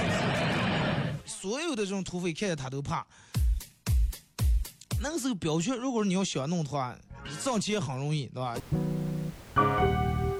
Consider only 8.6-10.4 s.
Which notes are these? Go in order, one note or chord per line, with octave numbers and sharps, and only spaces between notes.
D#3 F#3 B3
G#2 C#3 D6 F#6
D#1 C2 G4 F#5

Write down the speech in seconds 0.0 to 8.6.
所有的这种土匪看见他都怕。那个时候镖局，如果你要想弄的话，挣钱很容易，对吧？